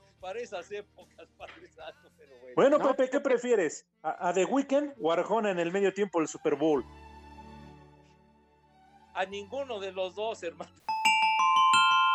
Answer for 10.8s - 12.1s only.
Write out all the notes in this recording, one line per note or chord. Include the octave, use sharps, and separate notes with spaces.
A5
A5 D7 F7
A5
C6
C6
F6 E7 G7
C6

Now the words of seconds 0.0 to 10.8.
para esas épocas, Padre Santo, pero bueno. Bueno, No. Pepe, ¿qué prefieres? ¿A, a The Weeknd o Arjona en el medio tiempo del Super Bowl? A ninguno de los dos, hermano,